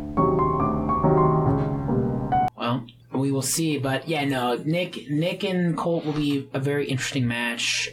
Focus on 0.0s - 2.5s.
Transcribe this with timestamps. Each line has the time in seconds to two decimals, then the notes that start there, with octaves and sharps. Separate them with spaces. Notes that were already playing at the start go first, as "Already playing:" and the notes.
Already playing: D2
0.17 C3 D#3 F#3 C#6
0.39 C6
0.60 D2 D6
0.89 C#6
1.03 C3 D#3 F#3
1.17 C6
1.46 C#2
1.88 B2 G3 A#3
2.32 F#5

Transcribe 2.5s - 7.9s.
Well, we will see. But yeah, no, Nick, Nick and Colt will be a very interesting match.